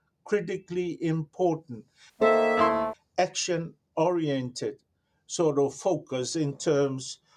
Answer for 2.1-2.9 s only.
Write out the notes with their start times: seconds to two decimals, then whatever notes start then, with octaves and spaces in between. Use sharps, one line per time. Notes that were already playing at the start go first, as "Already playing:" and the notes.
2.21 D#3 A#3 A4 C5 E5
2.57 D#2 A3 E4 C6